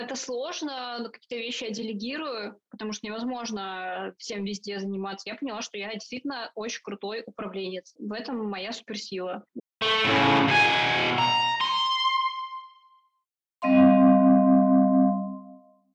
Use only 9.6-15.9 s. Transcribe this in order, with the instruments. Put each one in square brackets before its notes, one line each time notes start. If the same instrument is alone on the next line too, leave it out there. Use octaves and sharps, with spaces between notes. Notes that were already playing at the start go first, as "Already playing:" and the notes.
[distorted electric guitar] A3
A2 C#3
B2 G#5
A#5
C6
[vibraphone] G3 C4 D#5 F5 C6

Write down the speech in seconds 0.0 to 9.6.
Это сложно, но какие-то вещи я делегирую, потому что невозможно всем везде заниматься. Я поняла, что я действительно очень крутой управленец. В этом моя суперсила.